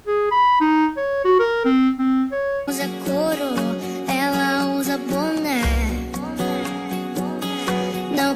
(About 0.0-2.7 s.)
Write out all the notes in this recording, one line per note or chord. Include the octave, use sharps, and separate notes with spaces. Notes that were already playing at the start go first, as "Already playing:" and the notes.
G#4
B5
D#4
C#5
F#4
A#4
C4
C4
C#5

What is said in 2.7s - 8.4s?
usa coroa. Ela usa boné. Não